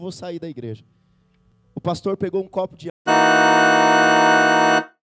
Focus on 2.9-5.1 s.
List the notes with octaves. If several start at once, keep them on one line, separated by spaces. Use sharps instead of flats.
E3 A#3 D#4 F#4 F#6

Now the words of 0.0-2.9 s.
vou sair da igreja. O pastor pegou um copo de